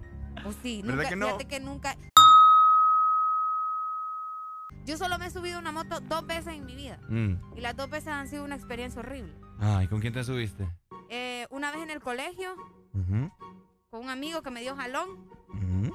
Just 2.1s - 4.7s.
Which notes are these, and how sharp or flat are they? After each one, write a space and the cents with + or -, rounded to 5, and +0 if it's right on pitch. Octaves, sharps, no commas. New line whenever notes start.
D#6 +35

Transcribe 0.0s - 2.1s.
O sí, ¿Verdad nunca, que no? fíjate que nunca.